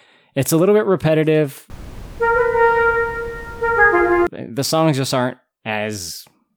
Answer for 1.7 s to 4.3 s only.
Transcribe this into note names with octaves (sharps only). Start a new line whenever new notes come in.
A#4
B4
A#4
A#4
G#4
F4
F4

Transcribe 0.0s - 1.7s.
It's a little bit repetitive.